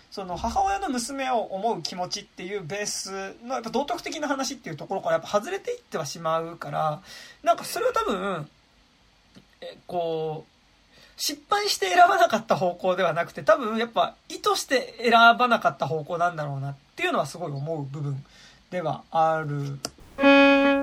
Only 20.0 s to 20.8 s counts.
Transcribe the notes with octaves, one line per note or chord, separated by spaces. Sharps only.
C#4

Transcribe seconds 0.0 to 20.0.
その母親の娘を思う気持ちっていうベースの、やっぱ道徳的な話っていうところからやっぱ外れていってはしまうから、なんかそれは多分、え、こう、失敗して選ばなかった方向ではなくて、多分やっぱ意図して選ばなかった方向なんだろうなっていうのはすごい思う部分ではある